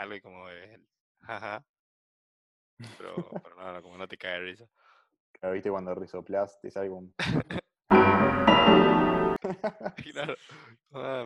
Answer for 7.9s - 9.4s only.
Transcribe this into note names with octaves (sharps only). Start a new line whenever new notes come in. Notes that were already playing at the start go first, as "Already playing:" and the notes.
G#1 G2 F#3 C4 F#6 D7
C#3
F1 B1 D4 B5 B6 F7
B2 D#3 F3 G3 A3 C#4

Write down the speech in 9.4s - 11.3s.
Claro. Ah,